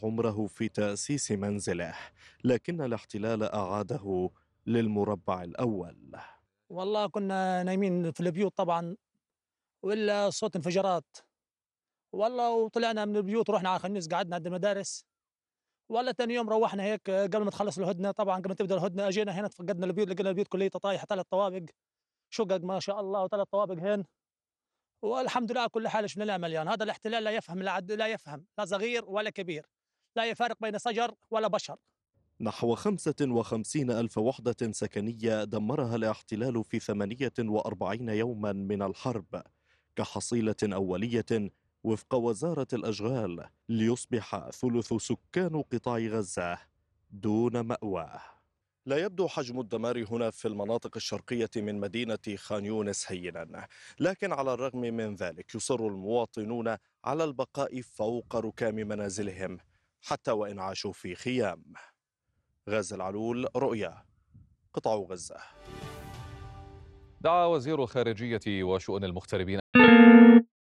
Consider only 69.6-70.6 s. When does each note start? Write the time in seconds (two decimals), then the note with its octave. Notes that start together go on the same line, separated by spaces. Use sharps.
69.75 B3
69.79 A4
69.84 A#4
69.88 A#3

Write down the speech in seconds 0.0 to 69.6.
عمره في تأسيس منزله لكن الاحتلال أعاده للمربع الأول. والله كنا نايمين في البيوت طبعا ولا صوت انفجارات. والله وطلعنا من البيوت ورحنا على خنيس قعدنا عند المدارس. ولا ثاني يوم روحنا هيك قبل ما تخلص الهدنة طبعا قبل ما تبدأ الهدنة أجينا هنا فقدنا البيوت لقينا البيوت كلها طايحة ثلاث طوابق. شقق ما شاء الله وثلاث طوابق هين. والحمد لله كل حال إيش نعمل يعني هذا الاحتلال لا يفهم لا, لا يفهم. لا صغير ولا كبير. لا يفارق بين شجر ولا بشر. نحو 55 ألف وحدة سكنية دمرها الاحتلال في 48 يوما من الحرب كحصيلة أولية وفق وزارة الأشغال ليصبح ثلث سكان قطاع غزة دون مأوى لا يبدو حجم الدمار هنا في المناطق الشرقية من مدينة خان يونس هينا. لكن على الرغم من ذلك يصر المواطنون على البقاء فوق ركام منازلهم حتى وإن عاشوا في خيام. غازي العلول رؤيا قطاع غزة. دعا وزير خارجية وشؤون المغتربين